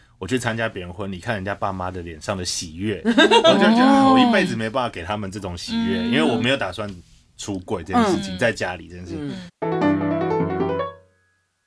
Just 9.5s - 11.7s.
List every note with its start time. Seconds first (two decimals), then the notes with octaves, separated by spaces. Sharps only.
9.62 E3 A4
9.72 F#4
9.81 G2 D4
10.01 E3 D4
10.11 E4
10.21 E3 F#4
10.30 A4
10.40 F#2
10.50 F#4
10.60 F#2 G4
10.69 B4
10.79 C#5